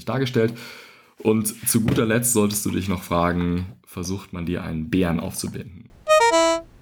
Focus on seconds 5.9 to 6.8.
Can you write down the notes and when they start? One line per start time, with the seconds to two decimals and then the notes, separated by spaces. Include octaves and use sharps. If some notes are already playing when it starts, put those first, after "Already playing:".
6.09 D#5
6.20 A#4
6.31 E4